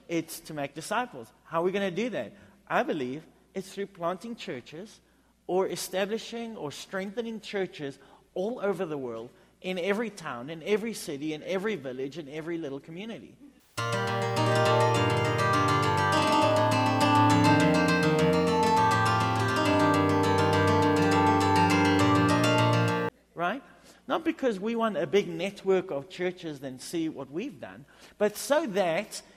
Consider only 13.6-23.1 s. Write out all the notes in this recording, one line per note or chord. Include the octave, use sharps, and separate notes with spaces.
A#2 F4
G3
A#2
A#3
A#2 D#4
G4
G3 F4
A#2 A4
A#3 D#5
G2 F5
D3
F5
G2 D#5
G3 G4
G2 F4
D3 F4
G2 A4
G3 G4
A3 C4 D#4
D4
A3
D#4
A2 D4
A2
A3 C4
A3
A2 D4
A2
F2 A4
D#3 C5
F2
A#3 C5
F2 C5
D#3
F2
A#3
A3 A4
A3 A4
A2 G4
A2 G4
A3 F4
A3 C4
A2 G4
A2 F4
D#4
G2 D4
D#3 G4
G2
A3
G2 A4
D#3 F4
G2 G4
A3
G2
F3
G4
G2 A4
A3
G2 A4
F3 A#4
G2 C5
A3
A#2 D5
F3
A#2 D#5
A3 F5
A#2
F3
A#2